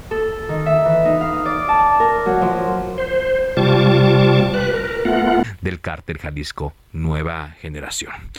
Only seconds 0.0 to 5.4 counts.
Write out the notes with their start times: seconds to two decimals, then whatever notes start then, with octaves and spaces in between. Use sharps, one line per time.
0.11 A4
0.49 D#3
0.66 E5
0.85 E3
1.05 D#4
1.21 F5
1.45 D5
1.69 A5
2.00 A#4
2.26 F#3
2.42 F3
2.98 C5
3.57 C3 G3 F4 A5 C#6 D6
4.54 B4 F#6
4.74 A#4
5.05 A3 B3 F4 F#5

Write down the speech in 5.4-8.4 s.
del cártel Jalisco Nueva Generación.